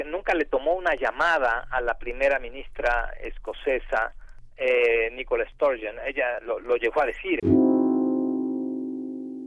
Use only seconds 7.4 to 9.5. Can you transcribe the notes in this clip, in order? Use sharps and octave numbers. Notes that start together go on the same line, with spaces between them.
C4 D#4 E4 F#4 G#4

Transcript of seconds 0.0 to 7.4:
nunca le tomó una llamada a la primera ministra escocesa eh, Nicola Sturgeon, ella lo, lo llegó a decir,